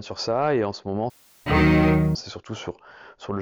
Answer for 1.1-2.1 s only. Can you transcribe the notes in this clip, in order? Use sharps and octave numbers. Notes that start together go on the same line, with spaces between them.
D#2 D#3 F#3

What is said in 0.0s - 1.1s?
sur ça. Et en ce moment,